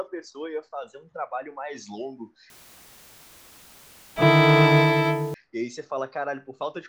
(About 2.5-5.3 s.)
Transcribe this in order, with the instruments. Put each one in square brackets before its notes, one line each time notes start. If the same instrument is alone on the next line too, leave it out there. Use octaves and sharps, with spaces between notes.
[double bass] D3 D#3 [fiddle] E4 A4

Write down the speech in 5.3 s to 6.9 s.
E aí você fala, caralho, por falta de